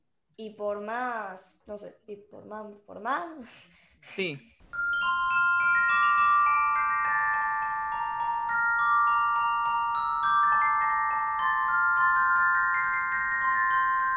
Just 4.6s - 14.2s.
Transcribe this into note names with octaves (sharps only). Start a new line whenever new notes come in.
F6
G7
C6 F7
F6 E7
F6 D7
A#6
D6 E7
F7
D6 E7
A5 D7
G6 C7
A#6
A5 A6
A6
A5
A5
A#5
A#5
F6 A#6
D6
A#5
A#5
A#5
E6
D6 G6
A6
A5
C7
A5 A#6
A5
C6 A6
F6
C6 A6
G6
F6
A6
G6 A#6
C7
G6
C7
G6 A#6
A#6
C6
A6
C6 G6
G6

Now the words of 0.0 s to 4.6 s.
y por más, no sé, y por más, por más. Sí.